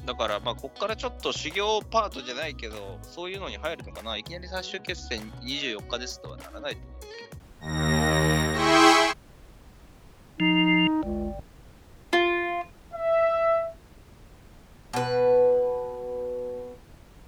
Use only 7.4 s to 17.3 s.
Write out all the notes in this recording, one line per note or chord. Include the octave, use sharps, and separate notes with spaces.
D#2 A#6
E4 G#4 E5 G5 C6 C#6
F3 D#4
G1 C#2
F4
E5
B2 B4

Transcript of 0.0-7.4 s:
だから、まあ、こっからちょっと修行パートじゃないけど、そういうのに入るのかな。いきなり最終決戦24日ですとはならないと思う